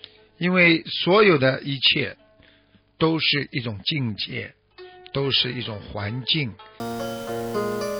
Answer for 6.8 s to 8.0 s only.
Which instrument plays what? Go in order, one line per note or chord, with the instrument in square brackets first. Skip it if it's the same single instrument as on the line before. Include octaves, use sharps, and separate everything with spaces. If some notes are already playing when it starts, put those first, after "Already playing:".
Already playing: [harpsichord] A#2 A#3
C#4
A#2
G#3
D5